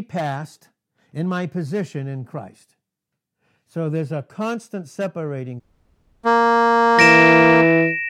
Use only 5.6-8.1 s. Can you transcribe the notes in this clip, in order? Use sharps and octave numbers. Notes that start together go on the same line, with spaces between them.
A#3
E3 A#6 D7 E7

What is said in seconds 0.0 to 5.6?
past in my position in Christ. So there's a constant separating